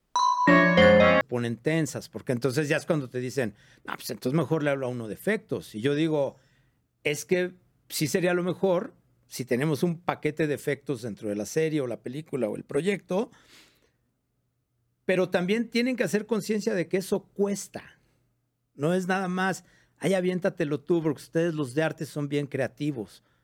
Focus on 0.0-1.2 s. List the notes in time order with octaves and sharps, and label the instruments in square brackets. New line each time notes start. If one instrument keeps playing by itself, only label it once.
[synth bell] B5 C6
[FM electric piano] F3 [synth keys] D4 E5 [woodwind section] C#5 [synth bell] A#6
[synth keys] F#2 G#3 F#5 [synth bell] C5 A6
[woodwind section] A#3 C4 C#4 [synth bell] D#5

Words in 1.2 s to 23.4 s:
ponen tensas, porque entonces ya es cuando te dicen, no, pues entonces mejor le hablo a uno de efectos. Y yo digo, es que sí sería lo mejor si tenemos un paquete de efectos dentro de la serie o la película o el proyecto, pero también tienen que hacer conciencia de que eso cuesta. No es nada más, ay, aviéntatelo tú, porque ustedes los de arte son bien creativos.